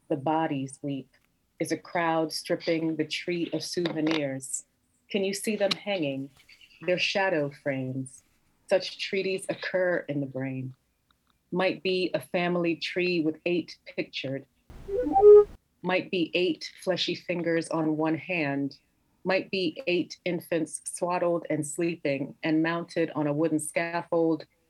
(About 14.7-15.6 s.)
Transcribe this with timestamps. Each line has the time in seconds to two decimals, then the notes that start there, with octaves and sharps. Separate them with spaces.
14.88 G4
14.97 B4
15.05 D4
15.13 G5
15.21 G#4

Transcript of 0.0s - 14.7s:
the bodies weep. Is a crowd stripping the tree of souvenirs? Can you see them hanging? Their shadow frames. Such treaties occur in the brain. Might be a family tree with eight pictured,